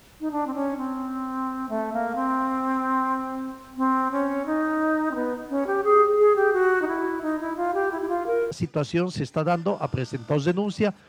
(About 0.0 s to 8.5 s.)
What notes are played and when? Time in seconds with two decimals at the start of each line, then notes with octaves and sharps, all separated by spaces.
0.20 D#4
0.31 D4
0.47 C4
0.55 C#4
0.77 C4
1.69 A3
1.93 A#3
2.15 C4
3.77 C4
4.12 C#4
4.46 D#4
5.11 C4
5.15 B3
5.50 C#4
5.67 G4
5.84 G#4
6.19 G#4
6.36 G4
6.53 F#4
6.82 D#4
6.88 E4
7.22 D#4
7.40 E4
7.57 F4
7.74 G4
7.92 E4
8.02 E4
8.09 F4
8.27 A#4